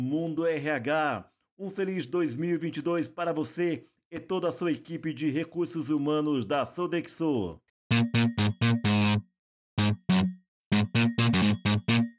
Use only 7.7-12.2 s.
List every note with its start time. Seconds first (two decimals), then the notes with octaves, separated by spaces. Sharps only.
7.91 A#2
8.15 A#2
8.38 G#2
8.62 A#2
8.85 G#2
9.78 G#2
10.09 F#2
10.72 G#2
10.95 A#2
11.19 A#2
11.34 F#2
11.42 G#2
11.66 G#2
11.89 A#2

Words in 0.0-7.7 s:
Mundo RH. Um feliz 2022 para você e toda a sua equipe de recursos humanos da Sodexo.